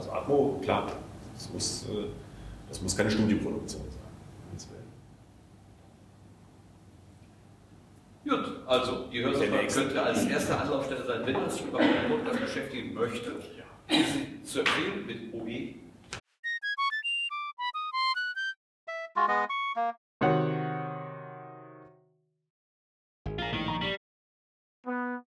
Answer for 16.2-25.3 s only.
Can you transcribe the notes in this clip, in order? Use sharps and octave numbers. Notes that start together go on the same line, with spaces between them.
A#6
G#6
C#6
A6
F7
D6
B5
D#6
C6
F#6
G6
E5
G#3 F4 F#4
G#3 B3 D#5
C#6
A#3
C3 D#3 F#4 C#5 F#5
G#1 G#4
A#1 G#2 F4 A#4
A2 D#3 D7 G7
A#5 C#6
G3
B3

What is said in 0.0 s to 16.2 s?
Also Atmo, klar, das muss, äh, das muss keine Studioproduktion sein. Gut, also die Hörsache könnte als erste Anlaufstelle sein, wenn man sich überhaupt mit Podcast beschäftigen möchte, sie zu empfehlen mit OE.